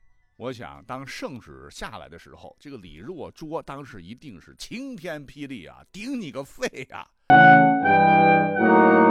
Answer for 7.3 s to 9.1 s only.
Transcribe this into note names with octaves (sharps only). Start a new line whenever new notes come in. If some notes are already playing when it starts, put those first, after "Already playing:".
Already playing: C#3 E3 A3 C#4 F#5
G2 E3 G#3 G5
A2 F#3 A#3 D#4 F#5